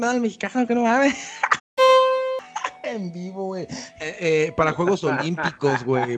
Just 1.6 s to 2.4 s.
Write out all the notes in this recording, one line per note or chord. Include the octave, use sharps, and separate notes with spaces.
C5